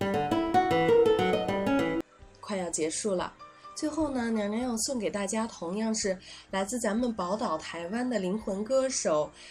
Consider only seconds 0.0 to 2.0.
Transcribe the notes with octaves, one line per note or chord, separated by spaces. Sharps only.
G3
D3
E4
F#4
E3
A#4
A4
F#3
D#5
G3
C#4
E3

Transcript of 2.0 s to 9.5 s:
快要结束了，最后呢，娘娘要送给大家，同样是来自咱们宝岛台湾的灵魂歌手